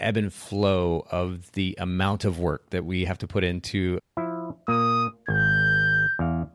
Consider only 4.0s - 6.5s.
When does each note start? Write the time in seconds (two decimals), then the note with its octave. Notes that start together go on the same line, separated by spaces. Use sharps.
4.17 F3 E4 E5
4.68 A#2 A#3 D#6
5.28 G#1 G6
6.19 E2 F5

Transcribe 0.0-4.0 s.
ebb and flow of the amount of work that we have to put into